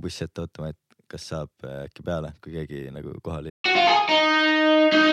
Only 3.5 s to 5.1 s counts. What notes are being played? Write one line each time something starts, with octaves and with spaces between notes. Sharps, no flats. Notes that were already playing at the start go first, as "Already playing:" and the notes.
F#4
F4
G#4
D#4
D#4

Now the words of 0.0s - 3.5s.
bussi ette ootama, et kas saab äh, äkki peale, kui keegi nagu kohale